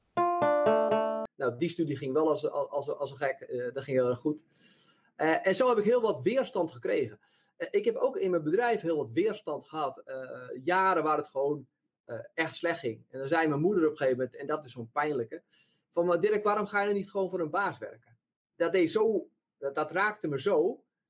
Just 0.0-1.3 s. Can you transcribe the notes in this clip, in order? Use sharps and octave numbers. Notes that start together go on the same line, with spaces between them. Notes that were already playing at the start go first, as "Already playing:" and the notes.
F4
D4
A3
A3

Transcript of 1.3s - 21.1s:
Nou, die studie ging wel als, als, als, als een gek, dat ging heel erg goed. en zo heb ik heel wat weerstand gekregen. Ik heb ook in mijn bedrijf heel wat weerstand gehad. jaren waar het gewoon uh, echt slecht ging. En dan zei mijn moeder op een gegeven moment, en dat is zo'n pijnlijke, van maar Dirk, waarom ga je niet gewoon voor een baas werken? Dat, deed zo, dat, dat raakte me zo,